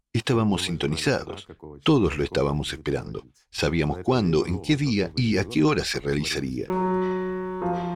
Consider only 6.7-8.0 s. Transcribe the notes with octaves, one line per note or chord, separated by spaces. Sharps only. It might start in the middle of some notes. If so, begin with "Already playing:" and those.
Already playing: F#3
F3